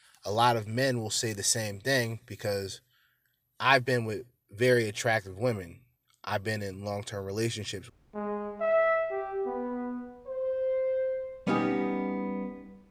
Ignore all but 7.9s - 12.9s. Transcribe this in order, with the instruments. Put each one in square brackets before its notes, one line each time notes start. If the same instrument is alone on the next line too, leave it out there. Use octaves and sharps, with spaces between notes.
[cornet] G#3
E5
G4
B3
[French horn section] C5
[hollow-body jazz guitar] G3 B3 C#4 D#4 G4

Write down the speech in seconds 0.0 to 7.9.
A lot of men will say the same thing because I've been with very attractive women. I've been in long term relationships